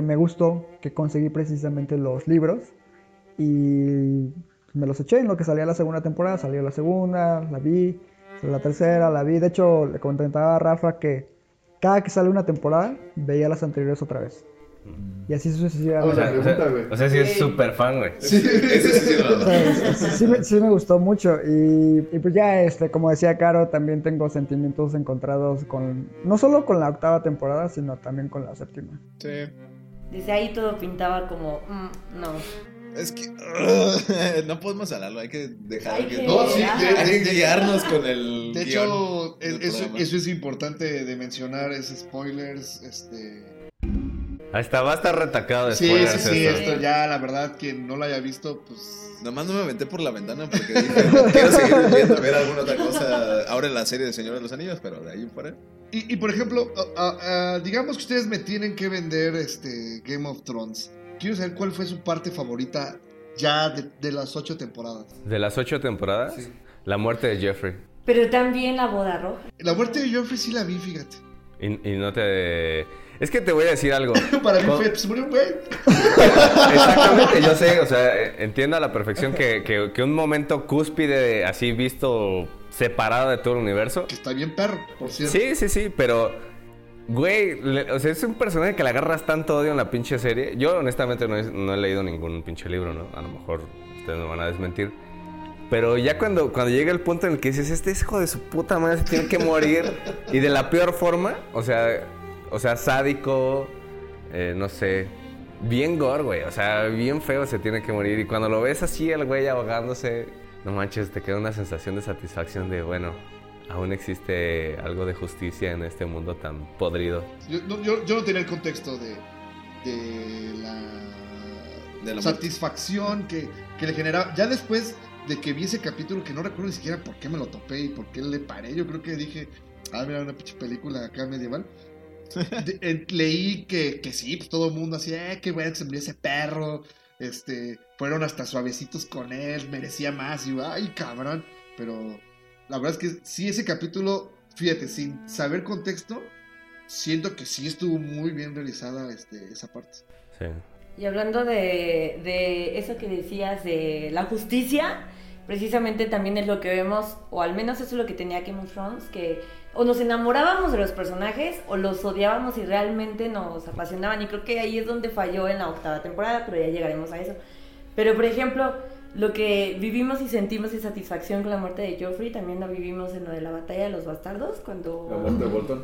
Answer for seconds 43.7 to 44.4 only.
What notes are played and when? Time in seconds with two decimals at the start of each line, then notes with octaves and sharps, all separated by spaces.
43.83 E4
43.89 G#3
43.94 C#4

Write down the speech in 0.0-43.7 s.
me gustó que conseguí precisamente los libros y me los eché en lo que salía la segunda temporada. Salió la segunda, la vi, salió la tercera, la vi. De hecho, le comentaba a Rafa que cada que sale una temporada veía las anteriores otra vez. Y así O sucesivamente. sea, o sea, Pregunta, o sea, sí es súper fan, güey. Sí, sí me, sí me gustó mucho y, y pues ya, este, como decía Caro, también tengo sentimientos encontrados con, no solo con la octava temporada, sino también con la séptima. Sí. Desde ahí todo pintaba como, mm, no. Es que no podemos hablarlo, hay que dejar Hay que, No, sí, hay de- que guiarnos con el De hecho, es- eso, eso es importante de mencionar, es spoilers, este...